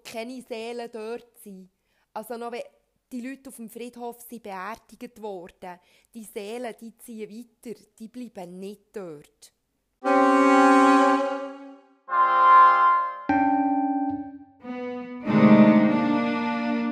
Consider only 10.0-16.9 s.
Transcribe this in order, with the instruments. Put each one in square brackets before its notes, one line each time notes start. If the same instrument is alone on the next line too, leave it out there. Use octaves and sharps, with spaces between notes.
[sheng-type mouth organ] C4 G4 [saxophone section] C#4
[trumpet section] G#3 C4 F4 C5 D5
[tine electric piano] C#4 D4 G5 A5
[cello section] B3
C3 D#3 G#3 A3 D4 D#4
A#3 D4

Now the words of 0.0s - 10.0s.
keine Seelen dort sind. Also noch wenn die Leute auf dem Friedhof sind beerdigt worden, die Seelen, die ziehen weiter, die bleiben nicht dort.